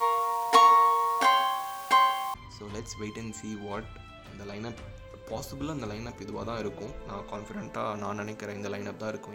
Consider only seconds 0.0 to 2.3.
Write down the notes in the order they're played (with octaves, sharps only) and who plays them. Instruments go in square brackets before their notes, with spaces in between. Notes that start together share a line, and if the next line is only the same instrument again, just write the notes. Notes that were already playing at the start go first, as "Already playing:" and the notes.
Already playing: [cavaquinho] A#4 F5 A#5 C#6
A#4 F5 A#5 C#6
C#5 G5 C6
C#5 G5 C6